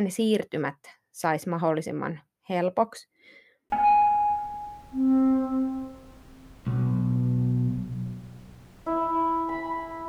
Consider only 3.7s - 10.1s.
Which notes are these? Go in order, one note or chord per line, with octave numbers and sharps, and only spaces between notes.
G#5
C4
B1
E4
B5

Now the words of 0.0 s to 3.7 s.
ne siirtymät saisi mahdollisimman helpoksi.